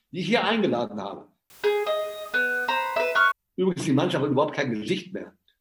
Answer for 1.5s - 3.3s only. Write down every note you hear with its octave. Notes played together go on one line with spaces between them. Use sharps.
G#4
D#5
B3
C5 A#5 B5
B4 E5
B4 C#6 F6